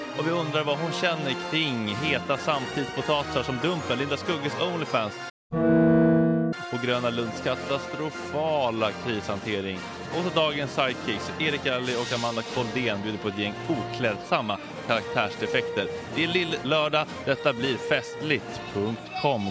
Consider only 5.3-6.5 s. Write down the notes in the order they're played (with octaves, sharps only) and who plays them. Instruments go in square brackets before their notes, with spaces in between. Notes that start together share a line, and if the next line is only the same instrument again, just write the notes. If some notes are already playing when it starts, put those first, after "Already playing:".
[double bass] E3 A#3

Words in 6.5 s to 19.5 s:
på Gröna Lunds katastrofala krishantering. Och så dagens sidekicks, Erik Alli och Amanda Koldén bjuder på ett gäng oklädsamma karaktärsdefekter. Det är lill-lördag, detta blir festligt.com.